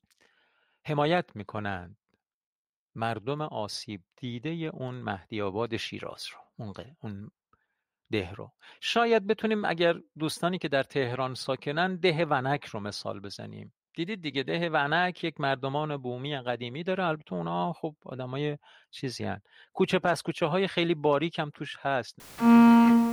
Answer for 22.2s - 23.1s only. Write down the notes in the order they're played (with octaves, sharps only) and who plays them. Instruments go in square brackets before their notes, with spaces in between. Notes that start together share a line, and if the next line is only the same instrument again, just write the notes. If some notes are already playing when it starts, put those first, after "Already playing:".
[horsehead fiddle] A#3